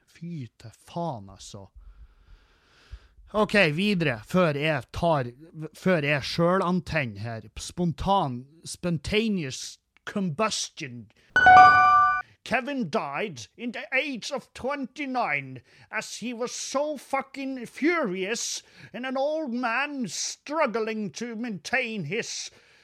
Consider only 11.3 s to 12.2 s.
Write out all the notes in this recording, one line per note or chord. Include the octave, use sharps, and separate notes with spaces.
F#6
F#5
D6